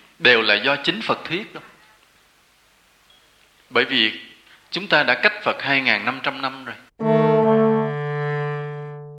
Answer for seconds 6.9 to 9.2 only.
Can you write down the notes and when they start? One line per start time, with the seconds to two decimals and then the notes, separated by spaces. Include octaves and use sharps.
7.01 D#3 A3
7.49 D3